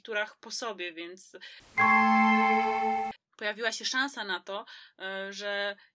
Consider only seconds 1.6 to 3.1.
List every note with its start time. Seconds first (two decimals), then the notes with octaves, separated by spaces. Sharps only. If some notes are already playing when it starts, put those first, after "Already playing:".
1.78 A3 A4 G5 C6 C#6 G#6 C7